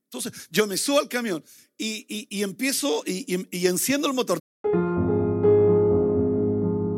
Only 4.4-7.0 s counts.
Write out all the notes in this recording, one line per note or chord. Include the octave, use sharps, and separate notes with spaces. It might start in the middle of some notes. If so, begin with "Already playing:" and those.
G#4
F3 F4
G#1
G#4
G#1
G#2 G#4
F3
G#1
G#1
G#2
F3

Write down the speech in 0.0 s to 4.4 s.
Entonces yo me subo al camión y, empiezo y, enciendo el motor.